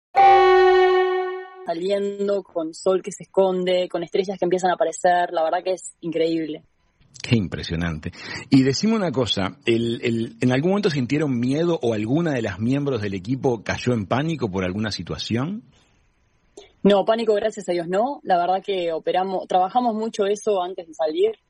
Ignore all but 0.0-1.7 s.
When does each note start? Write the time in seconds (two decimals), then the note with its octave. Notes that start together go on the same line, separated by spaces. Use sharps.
0.16 F#4 C5 G5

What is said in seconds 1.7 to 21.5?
saliendo, con sol que se esconde, con estrellas que empiezan a aparecer, la verdad que es increíble. Qué impresionante. Y decime una cosa, ¿el, ¿en algún momento sintieron miedo o alguna de las miembros del equipo cayó en pánico por alguna situación? No, pánico gracias a Dios no. La verdad que operamos, trabajamos mucho eso antes de salir